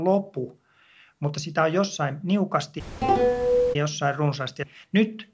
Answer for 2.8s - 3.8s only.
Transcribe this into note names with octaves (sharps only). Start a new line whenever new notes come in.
C4
G4
B3